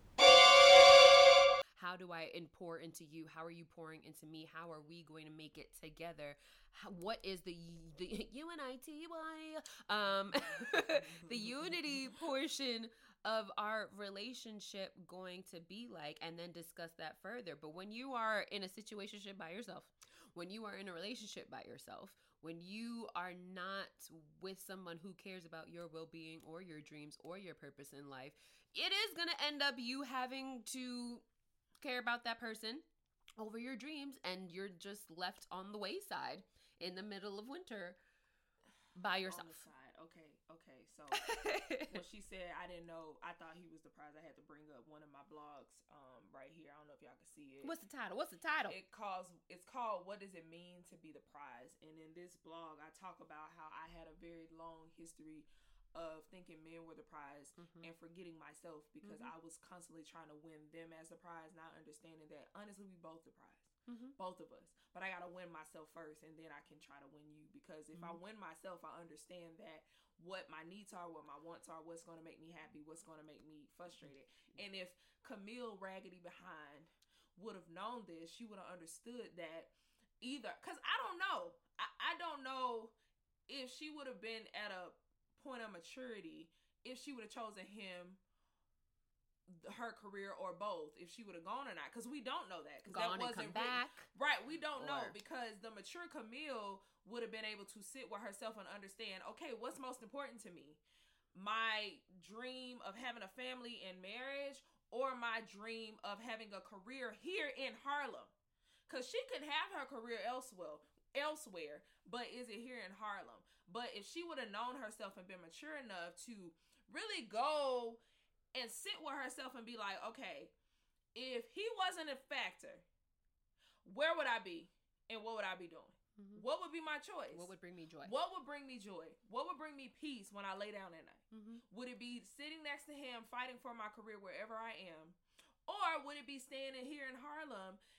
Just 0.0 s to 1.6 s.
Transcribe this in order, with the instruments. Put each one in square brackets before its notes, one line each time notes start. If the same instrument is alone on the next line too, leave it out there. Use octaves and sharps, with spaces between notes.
[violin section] C5 C#5 F5 F#5 D6